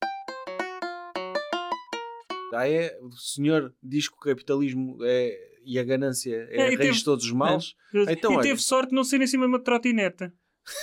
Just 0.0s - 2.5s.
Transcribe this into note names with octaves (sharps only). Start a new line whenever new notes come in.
G5
C5
F#3
F#4
F4
F#3
D5
F4
B5
A#4
F#4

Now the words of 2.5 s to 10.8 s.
Ah, é? O senhor diz que o capitalismo é, e a ganância é, É, a raiz teve- de todos os males. Então, e olha. teve sorte de não ser em cima de uma trotineta.